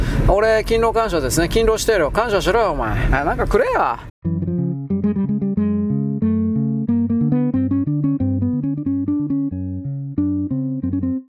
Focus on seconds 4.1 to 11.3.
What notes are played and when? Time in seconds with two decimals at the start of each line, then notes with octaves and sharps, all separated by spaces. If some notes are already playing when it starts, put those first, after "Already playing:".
4.25 F#2 E3
4.42 E3
4.47 F3
4.58 C#3
4.90 F#2 G3
5.04 G#3
5.16 G3
5.23 C#3
5.29 G#3
5.42 G3
5.57 F#2 G#3
5.90 C#3
6.22 F#2 A3
6.55 C#3
6.88 G2 A#3
7.10 A#3
7.21 D3
7.32 B3
7.54 G2 C4
7.71 C#4
7.86 D3 D4
8.04 C#4
8.20 G2 C4
8.42 B3
8.53 D3
8.63 C#4
8.77 D4
8.85 G2 C#4
9.08 D4
9.19 D3
9.30 C#4
9.51 F#2 C#4
9.85 C#3
10.17 F#2 D4
10.51 C#3 C4
10.83 F#2 C4
10.93 C#4
11.03 C4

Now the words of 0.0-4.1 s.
俺、勤労感謝ですね。勤労してるよ。感謝しろよ、お前。あなんかくれよ。